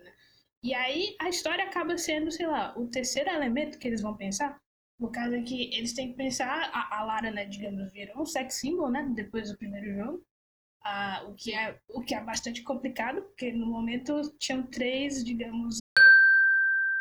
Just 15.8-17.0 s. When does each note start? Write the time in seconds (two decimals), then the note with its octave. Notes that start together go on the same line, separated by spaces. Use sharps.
15.97 G6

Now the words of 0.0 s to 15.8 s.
né? E aí a história acaba sendo, sei lá, o terceiro elemento que eles vão pensar, por causa que eles têm que pensar, a, a Lara, né, digamos, virou um sex symbol, né, depois do primeiro jogo, ah, o, que é, o que é bastante complicado, porque no momento tinham três, digamos,